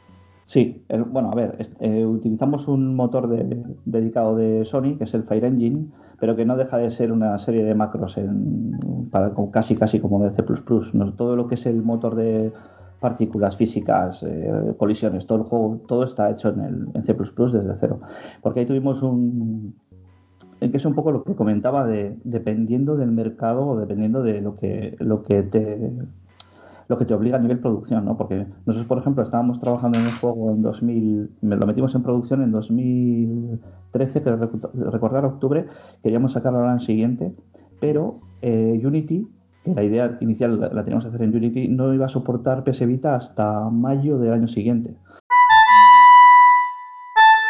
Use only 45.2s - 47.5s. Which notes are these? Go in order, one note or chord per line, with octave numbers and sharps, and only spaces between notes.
B5
A5
B5
A5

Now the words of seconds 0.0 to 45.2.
Sí, bueno, a ver, eh, utilizamos un motor de- dedicado de Sony, que es el Fire Engine, pero que no deja de ser una serie de macros en, casi casi como de C++. ¿no? Todo lo que es el motor de partículas físicas, eh, colisiones, todo el juego, todo está hecho en, C++ desde cero. Porque ahí tuvimos un, que es un poco lo que comentaba de dependiendo del mercado o dependiendo de lo que lo que te lo que te obliga a nivel producción, ¿no? Porque nosotros, por ejemplo, estábamos trabajando en un juego en 2000, me lo metimos en producción en 2013, creo recu- recordar octubre, queríamos sacarlo al año siguiente, pero eh, Unity, que la idea inicial la, teníamos que hacer en Unity, no iba a soportar PS Vita hasta mayo del año siguiente.